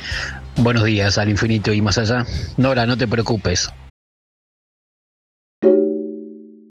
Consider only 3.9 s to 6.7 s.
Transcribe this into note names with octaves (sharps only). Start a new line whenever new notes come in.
A3 D#4 F#4 G4 C#5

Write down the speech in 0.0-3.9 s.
Buenos días al infinito y más allá. Nora, no te preocupes.